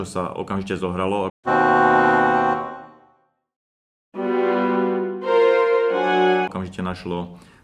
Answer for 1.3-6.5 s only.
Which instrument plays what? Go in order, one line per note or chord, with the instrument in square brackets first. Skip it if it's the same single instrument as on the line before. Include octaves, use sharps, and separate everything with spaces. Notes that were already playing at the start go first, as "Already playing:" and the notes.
[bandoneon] D#2 B2 C4 F#4
[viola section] G3 B3 F4 F#4
F4 A#4 C5
F#3 D4 F#5 G#5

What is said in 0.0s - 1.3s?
sa okamžite zohralo,